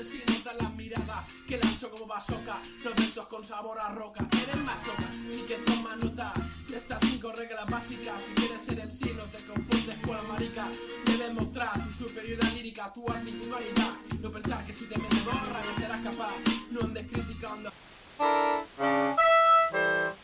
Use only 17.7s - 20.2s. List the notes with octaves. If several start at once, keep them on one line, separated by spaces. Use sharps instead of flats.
D4 E4 A4 A#4
C#3 C#4 D4
E5
E3 G3 A4 C5